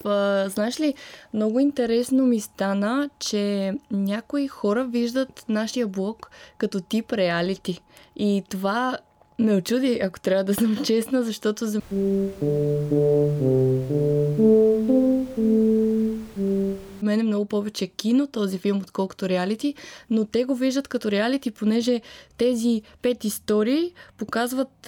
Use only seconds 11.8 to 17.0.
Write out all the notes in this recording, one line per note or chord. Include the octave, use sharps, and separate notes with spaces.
G3
D3
D3
C3
D3
A3
C4
A3
G3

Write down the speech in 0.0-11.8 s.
А, знаеш ли, много интересно ми стана, че някои хора виждат нашия блог като тип реалити. И това ме очуди, ако трябва да съм честна, защото за